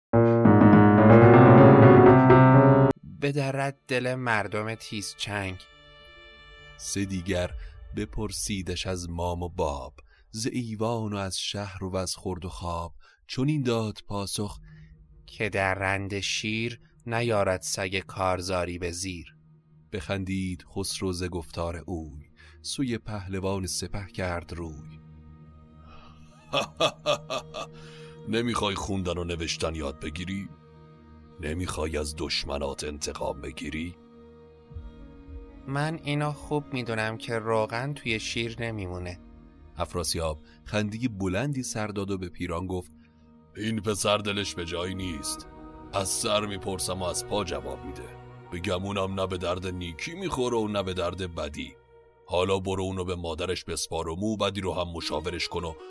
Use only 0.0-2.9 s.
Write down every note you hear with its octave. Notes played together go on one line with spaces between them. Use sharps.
A#2
G#2
G#2
G#2
A2
A#2
B2
C3
A2
C#3
B2
B2
C3
C3
C#3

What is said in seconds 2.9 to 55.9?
بدرد دل مردم تیز چنگ. سه دیگر بپرسیدش از مام و باب ز ایوان و از شهر و از خورد و خواب. چون این داد پاسخ که در رند شیر نیارد سگ کارزاری به زیر بخندید خسرو ز گفتار اوی سوی پهلوان سپه کرد روی نمی‌خوای خوندن و نوشتن یاد بگیری؟ نمی‌خوای از دشمنات انتقام بگیری؟ من اینا خوب می‌دونم که روغن توی شیر نمیمونه افراسیاب خندی بلندی سر داد و به پیران گفت این پسر دلش به جایی نیست. از سر می‌پرسم و از پا جواب میده. به گمونم نه به درد نیکی می‌خوره و نه به درد بدی. حالا برو اونو به مادرش بسپار و مو بدی رو هم مشاورش کن و